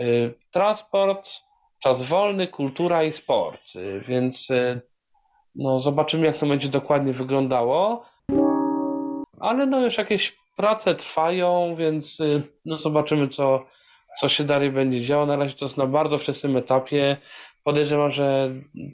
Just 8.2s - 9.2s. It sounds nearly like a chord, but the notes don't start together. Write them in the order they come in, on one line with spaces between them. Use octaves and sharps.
C#4 G4 D#4 C#5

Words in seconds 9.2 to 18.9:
ale no już jakieś prace trwają, więc y, no zobaczymy, co, co się dalej będzie działo. Na razie to jest na bardzo wczesnym etapie. Podejrzewam, że